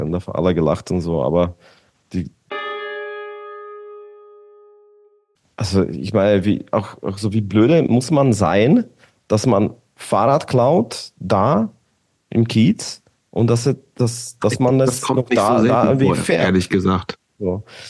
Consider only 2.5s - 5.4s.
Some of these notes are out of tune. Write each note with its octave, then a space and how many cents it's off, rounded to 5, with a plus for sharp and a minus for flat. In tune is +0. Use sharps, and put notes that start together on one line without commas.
G#4 +0 D5 +0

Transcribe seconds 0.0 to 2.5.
Und da haben alle gelacht und so. Aber die,